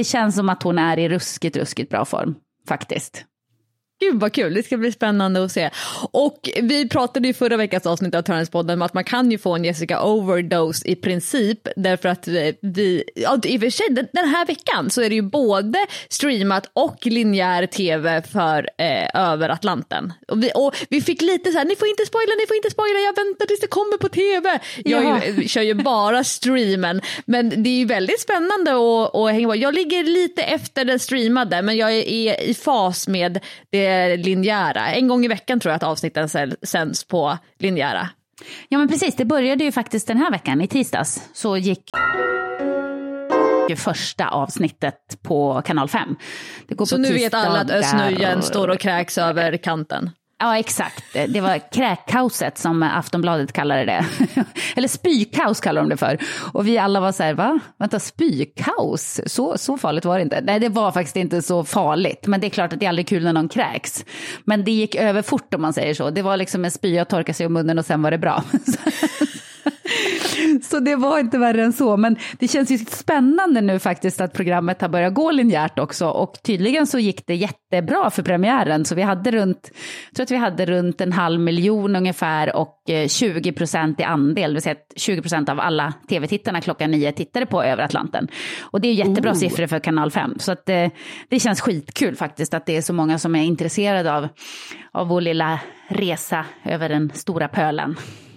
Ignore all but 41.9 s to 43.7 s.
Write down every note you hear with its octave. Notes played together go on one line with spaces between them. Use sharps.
E6 F6 A#6 B6
F#4 B4
C#4
D#4 F#4 A4 C5